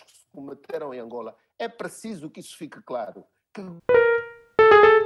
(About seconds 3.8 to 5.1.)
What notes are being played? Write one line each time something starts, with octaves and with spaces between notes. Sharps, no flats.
B4
A#4
A4
G#4
A4